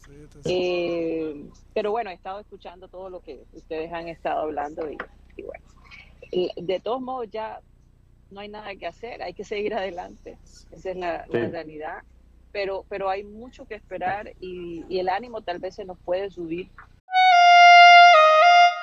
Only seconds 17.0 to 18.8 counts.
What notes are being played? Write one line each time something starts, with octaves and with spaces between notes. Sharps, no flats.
F#5
F5
D#5
F5